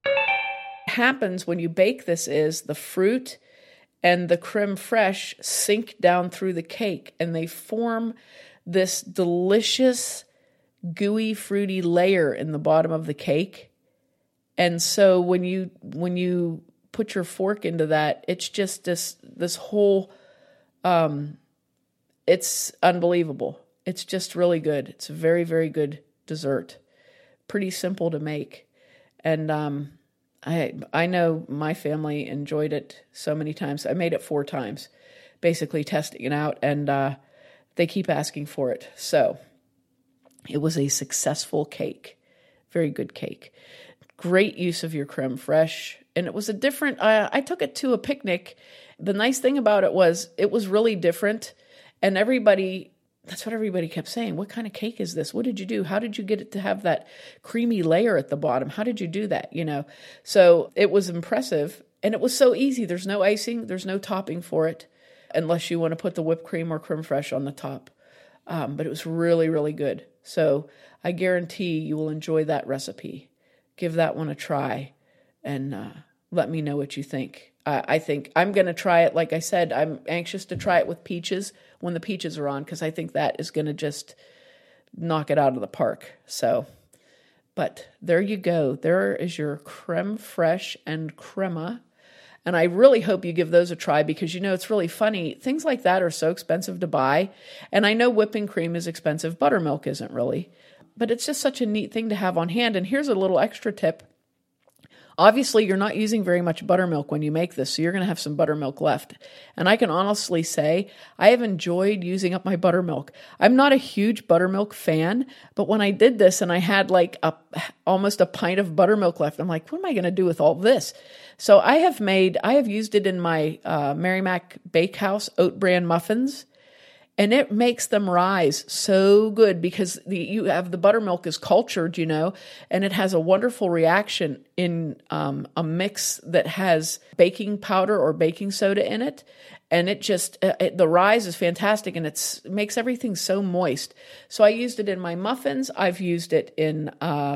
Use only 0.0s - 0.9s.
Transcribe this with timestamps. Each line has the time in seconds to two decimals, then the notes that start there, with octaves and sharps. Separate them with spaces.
0.06 C#5
0.17 A5
0.28 G5